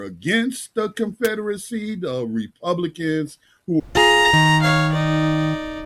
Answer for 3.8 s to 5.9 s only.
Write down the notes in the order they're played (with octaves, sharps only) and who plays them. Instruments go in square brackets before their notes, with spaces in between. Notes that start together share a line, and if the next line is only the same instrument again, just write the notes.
[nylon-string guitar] F4 G#4 [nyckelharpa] A#5
[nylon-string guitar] D#3
[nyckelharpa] C#5 F5
D#4 D5